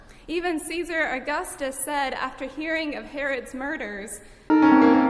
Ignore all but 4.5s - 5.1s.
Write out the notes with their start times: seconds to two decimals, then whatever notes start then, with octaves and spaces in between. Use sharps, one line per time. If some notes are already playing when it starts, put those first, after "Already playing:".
Already playing: D#4 A4 A#4
4.62 C#4
4.72 C4
4.82 A#3
4.93 A#3